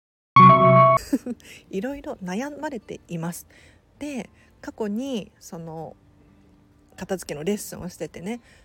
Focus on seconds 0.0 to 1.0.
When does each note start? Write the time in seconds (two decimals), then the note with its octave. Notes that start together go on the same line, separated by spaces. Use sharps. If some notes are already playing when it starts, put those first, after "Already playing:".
0.36 C3 F#3 C#6
0.49 E5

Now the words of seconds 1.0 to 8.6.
ういろいろ悩まれています。で過去にその片付けのレッスンをしててね